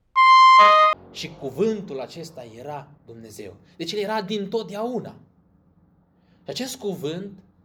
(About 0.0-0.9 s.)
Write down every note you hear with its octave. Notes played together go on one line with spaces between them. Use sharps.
C6
D#5